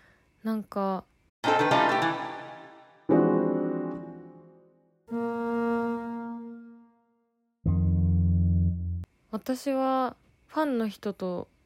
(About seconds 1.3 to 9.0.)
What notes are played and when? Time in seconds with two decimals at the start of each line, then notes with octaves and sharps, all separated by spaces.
1.44 A#2 C4 D4 D#4 A4
1.59 D#3 B4
1.71 E3 G3 A3 C#4 D#4 F4
1.89 A3 G4
2.02 E3
3.09 E3 F3 G#3 C4 D4 F#4
5.11 A#3
7.66 F2 D#3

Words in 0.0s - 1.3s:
なんか